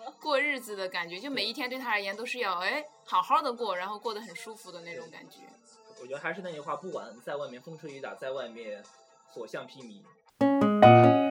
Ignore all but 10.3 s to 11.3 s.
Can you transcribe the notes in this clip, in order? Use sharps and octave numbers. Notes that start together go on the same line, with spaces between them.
C#4
G#3
A#2 D#5 F#5
C#4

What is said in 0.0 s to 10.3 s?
过日子的感觉，就每一天对他而言都是要哎好好的过，然后过得很舒服的那种感觉。我觉得还是那句话，不管在外面风吹雨打，在外面所向披靡，